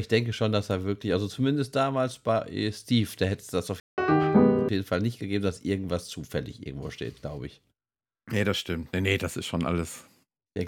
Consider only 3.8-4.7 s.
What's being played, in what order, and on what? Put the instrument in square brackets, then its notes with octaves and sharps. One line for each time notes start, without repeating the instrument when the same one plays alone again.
[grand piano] F#4
[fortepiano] D#3 [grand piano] G4
[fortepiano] G#3 B3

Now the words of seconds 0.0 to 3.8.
ich denke schon, dass er wirklich, also zumindest damals bei Steve, der hätte es das auf